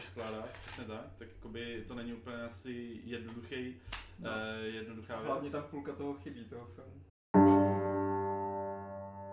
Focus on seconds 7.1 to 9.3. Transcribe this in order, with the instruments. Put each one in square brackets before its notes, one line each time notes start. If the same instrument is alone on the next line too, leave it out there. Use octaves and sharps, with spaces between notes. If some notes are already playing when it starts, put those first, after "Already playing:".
[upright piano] G2 G3 D4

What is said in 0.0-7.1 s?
skládáš, přesně tak, tak jakoby to není úplně asi jednoduchý, No. uh, jednoduchá věc. Hlavně tam půlka toho chybí, toho filmu.